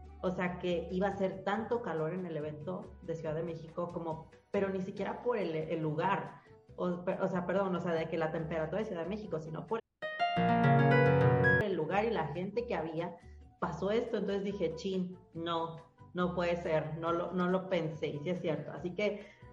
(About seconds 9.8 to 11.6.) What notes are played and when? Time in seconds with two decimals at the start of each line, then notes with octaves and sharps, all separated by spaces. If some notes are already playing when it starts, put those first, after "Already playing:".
10.02 D#5
10.19 F5
10.36 A#1
10.49 A#3
10.63 C#3
10.79 C#4
10.91 B4
11.06 F#2
11.21 B2
11.44 G#6